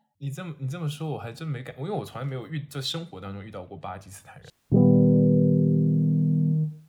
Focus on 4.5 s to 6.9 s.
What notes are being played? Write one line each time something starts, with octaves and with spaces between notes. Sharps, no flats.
A#2 D#3 G3 B3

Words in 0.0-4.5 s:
你这么你这么说，我还真没感，因为我从来没有遇在生活当中遇到过巴基斯坦人。